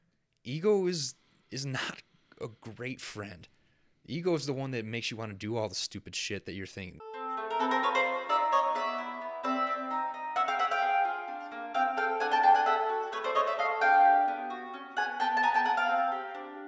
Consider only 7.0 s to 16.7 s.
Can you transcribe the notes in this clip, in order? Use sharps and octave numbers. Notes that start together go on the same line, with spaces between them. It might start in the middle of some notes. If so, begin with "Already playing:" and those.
Already playing: A4
C4
A3
A#4
C4 A4 B4
A#4 C5
F4 B4 C#5
C5 D5
D#4
D#4 D5 E5
B3 C#5 D#5
B3 D5 E5
E4
B3
C4 D5 E5
C4
D#4
D#4
C#4 E5 F#5
F5 G5
C#4 E5 F#5
F5 G5
G#4
F4
D4
A#3
C4 F5 G5
A4 F5 G5
D4 F#5 G#5
G5 A5
D4 G5 A5
F#5 G#5
A4 E5 F#5
F#4
A3 B4 C#5
C5 D5
A3 C#5 D#5
D5 E5
A4 D#5 F5
D4 F5 G5
G4
B3
F#4
C#4
B3 F#5 G#5
B3 G5 A5
A5
B3 G#5 A#5
G5 A5
B3 F#5 G#5
F5 G5
C4
G4
D4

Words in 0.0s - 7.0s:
ego is is not a great friend. Ego is the one that makes you want to do all the stupid shit that you're thinking.